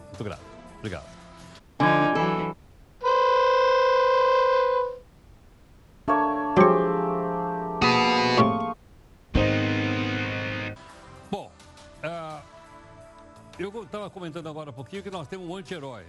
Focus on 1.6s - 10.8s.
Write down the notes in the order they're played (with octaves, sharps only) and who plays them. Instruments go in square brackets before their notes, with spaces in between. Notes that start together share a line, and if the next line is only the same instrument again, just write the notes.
[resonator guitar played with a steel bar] D3 [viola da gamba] F3 D#4 [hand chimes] G#5 D6 G#6
[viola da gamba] E3 F#3 [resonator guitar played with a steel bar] A4
[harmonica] B4 C5
[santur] A3 A#3 C#5 [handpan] D4
[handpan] F3 G#4 [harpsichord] F#3 C#6 [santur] C4 G4
[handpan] A#3 G#4 [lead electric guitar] F#4 B4 [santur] D#6
[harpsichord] A2 C3 [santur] F5 C6 C#6
[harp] G#2 C7 [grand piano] D#3 C5 D#5 [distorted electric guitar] B3 D#4 [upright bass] C4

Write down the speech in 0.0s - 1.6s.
Muito grato. Obrigado.